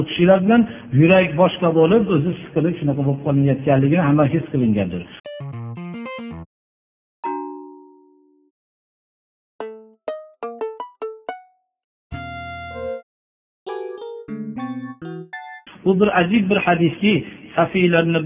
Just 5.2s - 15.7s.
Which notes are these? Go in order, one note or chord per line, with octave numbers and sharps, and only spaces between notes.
D5
C#3
A#2
F3
A#3
C5
A#3
E2
D4 F#4 A#5
A3
D#5
A#3
A4
B5
A4
F#5
E2 B2 C#4 F5
A#3 A#4 C5
F#4 G4 A4 B4 G#5 D6
G#4 A#4
D3 G#3 A3
B2 B3 C4 G5 C#6 A6
E3 F#4
F#5 A5 A6 C7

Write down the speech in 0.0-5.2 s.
o'qishinglar bilan yurak boshqa bo'lib o'zi siqilib shunaqa bo'lib qolayotganligini hamma his qilingandir.